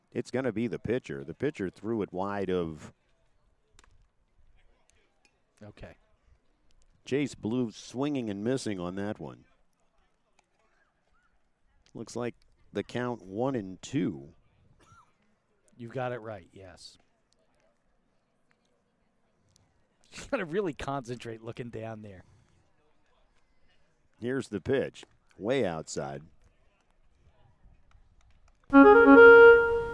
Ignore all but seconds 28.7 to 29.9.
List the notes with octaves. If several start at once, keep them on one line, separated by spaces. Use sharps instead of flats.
C#4
G#4
A#4
C#4
A#4